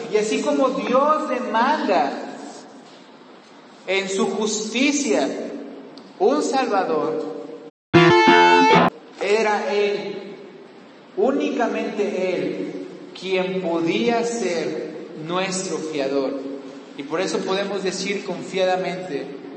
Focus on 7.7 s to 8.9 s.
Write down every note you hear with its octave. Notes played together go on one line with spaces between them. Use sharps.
E3 F4
A4
C4 F4
F3 G4 A#4